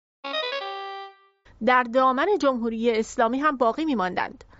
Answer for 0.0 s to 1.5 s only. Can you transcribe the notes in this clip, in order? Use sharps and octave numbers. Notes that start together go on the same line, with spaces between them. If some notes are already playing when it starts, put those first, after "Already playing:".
C#4
D#5
B4
C#5
G4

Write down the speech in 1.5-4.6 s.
در دامن جمهوری اسلامی هم باقی می ماندند.